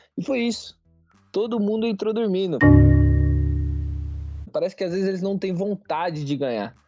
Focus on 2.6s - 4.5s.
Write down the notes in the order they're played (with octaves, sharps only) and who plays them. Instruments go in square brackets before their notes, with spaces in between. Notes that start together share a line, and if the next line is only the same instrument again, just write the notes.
[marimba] D2 G#2 C#3 D4 A#6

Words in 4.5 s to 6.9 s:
Parece que às vezes eles não têm vontade de ganhar.